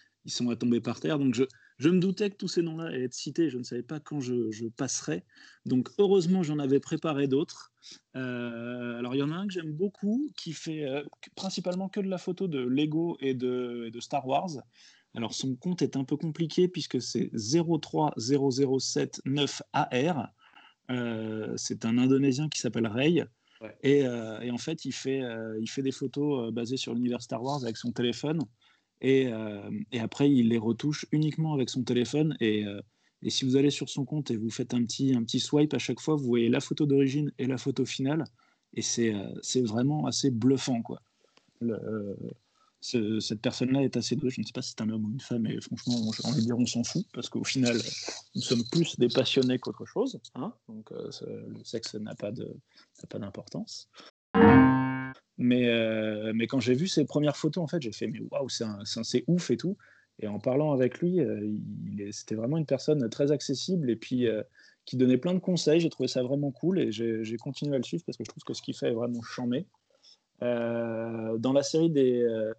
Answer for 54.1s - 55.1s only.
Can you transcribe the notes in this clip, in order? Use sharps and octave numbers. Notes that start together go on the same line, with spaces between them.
F#2
G#2
C3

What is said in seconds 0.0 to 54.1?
ils sont à tomber par terre. Donc je, je me doutais que tous ces noms-là allaient être cités. Je ne savais pas quand je, passerais. Donc heureusement, j'en avais préparé d'autres. Alors il y en a un que j'aime beaucoup qui fait principalement que de la photo de Lego et de Star Wars. Alors son compte est un peu compliqué puisque c'est 03007-9AR. Euh, c'est un Indonésien qui s'appelle Ray. Ouais. Et, euh, et en fait, il fait, euh, il fait des photos basées sur l'univers Star Wars avec son téléphone. Et, et après, il les retouche uniquement avec son téléphone. Et, et si vous allez sur son compte et vous faites un petit, un petit swipe à chaque fois, vous voyez la photo d'origine et la photo finale. Et c'est vraiment assez bluffant. Quoi. Le, ce- cette personne-là est assez douée. Je ne sais pas si c'est un homme ou une femme, mais franchement, j'ai envie de dire, on s'en fout, parce qu'au final, nous sommes plus des passionnés qu'autre chose. Hein Donc, euh, le sexe n'a pas d'importance.